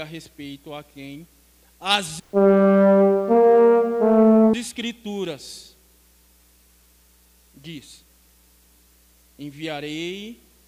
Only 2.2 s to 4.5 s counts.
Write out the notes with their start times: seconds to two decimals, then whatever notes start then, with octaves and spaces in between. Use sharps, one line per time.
2.35 G3
3.30 A#3
4.01 A3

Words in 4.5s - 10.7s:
Escrituras diz: Enviarei